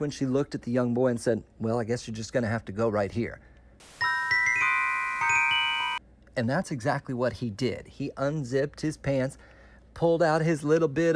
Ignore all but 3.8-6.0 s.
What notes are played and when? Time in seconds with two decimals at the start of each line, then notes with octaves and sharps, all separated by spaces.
4.01 B5 E6 G6 A#6
4.31 B6
4.46 C7
4.56 D#7
4.61 C6 D#6 F#6 D7
5.21 A#5 D#6 G6 C#7
5.29 D#7
5.35 D7
5.51 F#7
5.80 B5